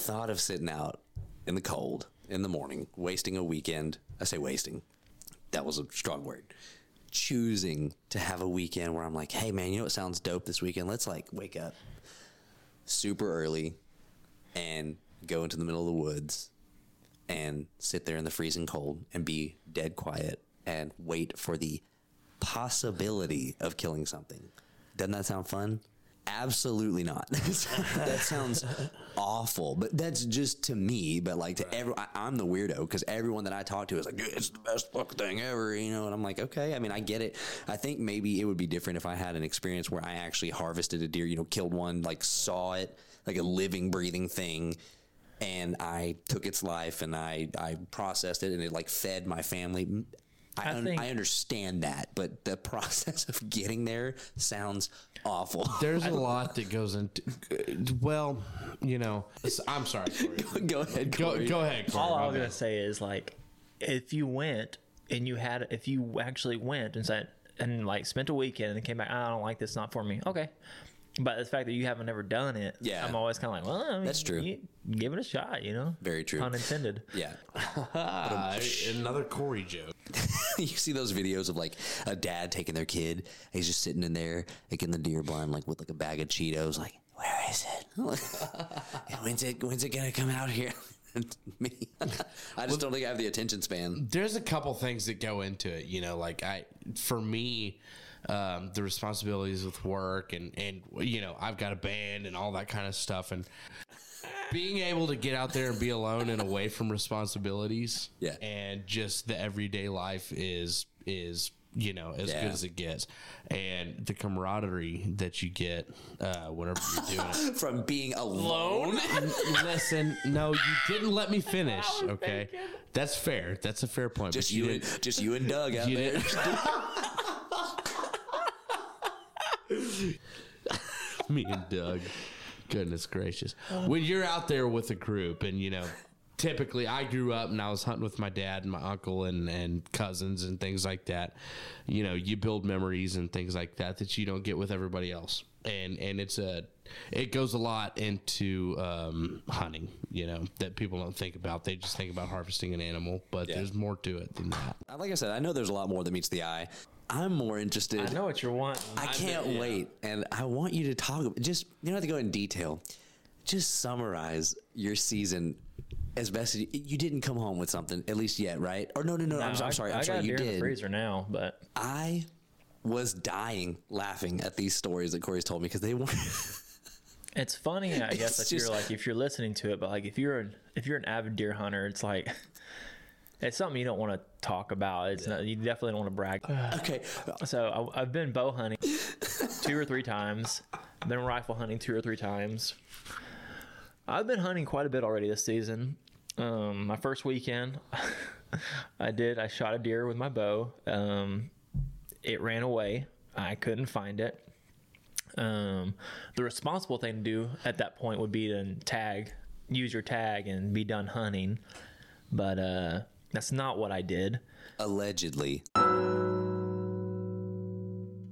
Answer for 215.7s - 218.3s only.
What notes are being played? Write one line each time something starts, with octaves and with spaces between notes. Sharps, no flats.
G#2 F#3 B4 E6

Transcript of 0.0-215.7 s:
thought of sitting out in the cold in the morning, wasting a weekend. I say wasting. That was a strong word. Choosing to have a weekend where I'm like, hey man, you know what sounds dope this weekend? Let's like wake up super early and go into the middle of the woods and sit there in the freezing cold and be dead quiet and wait for the possibility of killing something. Doesn't that sound fun? Absolutely not. that sounds awful. But that's just to me. But like to every, I, I'm the weirdo because everyone that I talk to is like, "Dude, it's the best fucking thing ever, you know. And I'm like, okay. I mean, I get it. I think maybe it would be different if I had an experience where I actually harvested a deer, you know, killed one, like saw it, like a living, breathing thing, and I took its life and I I processed it and it like fed my family. I, I un- think- I understand that, but the process of getting there sounds awful. There's a lot that goes into. Well, you know, I'm sorry. Corey. go ahead, Go, Corey. go ahead. Corey, All I was gonna say is like, if you went and you had, if you actually went and said and like spent a weekend and came back, ah, I don't like this, not for me. Okay, but the fact that you haven't ever done it, Yeah. I'm always kind of like, well, I mean, That's true. you- give it a shot, you know. Very true. Pun intended. Yeah. Ah, another Corey joke. you see those videos of like a dad taking their kid. He's just sitting in there, like in the deer blind, like with like a bag of Cheetos. Like, where is it? when's it? When's it gonna come out here? Me, I just don't think I have the attention span. There's a couple things that go into it. You know, like I, for me, um, the responsibilities with work and and you know I've got a band and all that kind of stuff and being able to get out there and be alone and away from responsibilities. Yeah. and just the everyday life is is you know as Yeah. good as it gets, and the camaraderie that you get uh, whenever you're doing it. From being alone, Listen, no, you didn't let me finish. Okay, that's fair. That's a fair point. just but you, and just you and Doug out you there. me and Doug. Goodness gracious. When you're out there with a group and you know typically I grew up and I was hunting with my dad and my uncle and, and cousins and things like that. You know, you build memories and things like that that you don't get with everybody else. And and it's a it goes a lot into um, hunting, you know, that people don't think about. They just think about harvesting an animal, but Yeah. there's more to it than that. Like I said, I know there's a lot more that meets the eye. I'm more interested. I know what you're wanting. I can't wait, and I want you to talk. Just you don't have to go in detail. Just summarize your season as best as you, you didn't come home with something at least yet, right? Or no, no, no. I'm, No, so- I'm sorry. I'm I sorry. You deer in the freezer now, but I was dying laughing at these stories that Corey's told me because they weren't. It's funny, I guess, if just- you're like if you're listening to it, but like if you're an if you're an avid deer hunter, it's like it's something you don't want to talk about. It's not you definitely don't want to brag. okay, So I, I've been bow hunting two or three times. I've been rifle hunting two or three times. I've been hunting quite a bit already this season. Um, my first weekend, I did. I shot a deer with my bow. Um, it ran away. I couldn't find it. Um, the responsible thing to do at that point would be to tag, use your tag, and be done hunting. But uh, that's not what I did. allegedly.